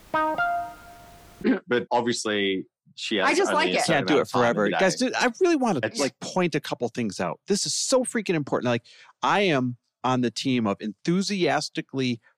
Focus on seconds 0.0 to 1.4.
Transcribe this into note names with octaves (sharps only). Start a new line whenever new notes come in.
D#4
F5